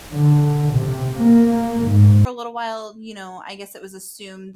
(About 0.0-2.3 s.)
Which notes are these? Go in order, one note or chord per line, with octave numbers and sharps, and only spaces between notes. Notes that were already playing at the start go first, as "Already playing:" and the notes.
D3
C3
A#3
G#2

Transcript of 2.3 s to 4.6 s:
a little while, you know, I guess it was assumed